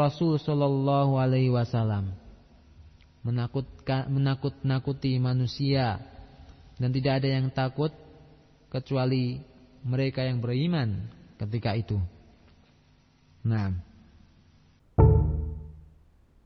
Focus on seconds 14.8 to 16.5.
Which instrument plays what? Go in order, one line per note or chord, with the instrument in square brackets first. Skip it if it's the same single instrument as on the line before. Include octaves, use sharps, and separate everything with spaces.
[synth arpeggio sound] A1 D#2 C#3 A4